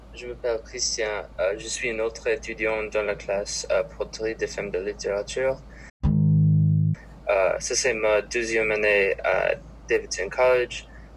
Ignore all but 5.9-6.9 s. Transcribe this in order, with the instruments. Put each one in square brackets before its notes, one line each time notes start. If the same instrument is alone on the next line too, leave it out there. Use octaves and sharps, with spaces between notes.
[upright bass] G#2 D#3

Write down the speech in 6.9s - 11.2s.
Euh, c'est ma deuxième année à Davidson College.